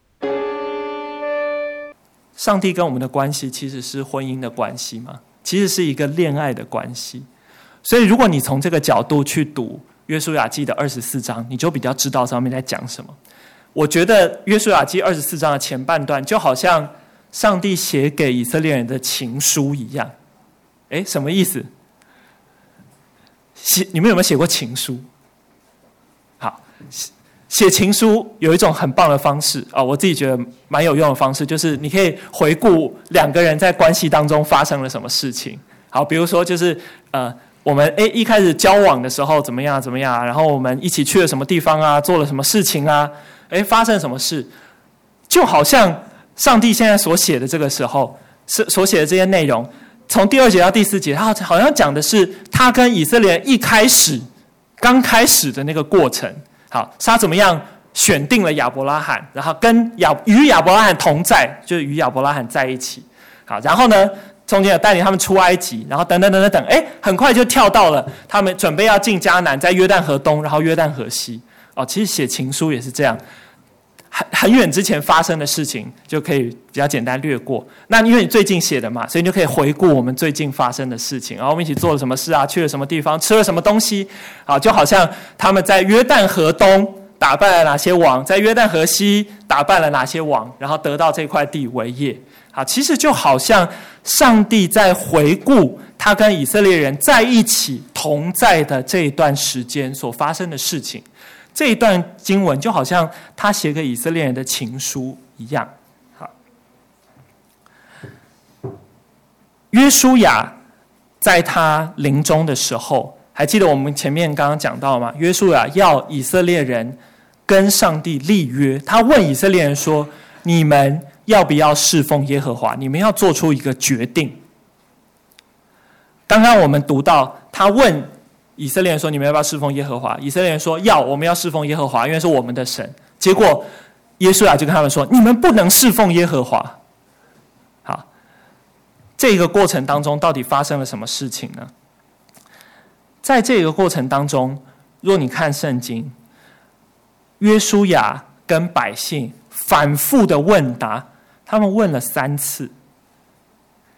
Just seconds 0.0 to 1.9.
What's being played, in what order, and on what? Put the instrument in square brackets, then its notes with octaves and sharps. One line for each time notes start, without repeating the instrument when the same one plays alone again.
[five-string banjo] C#4 G#4 [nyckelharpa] D4
[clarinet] D5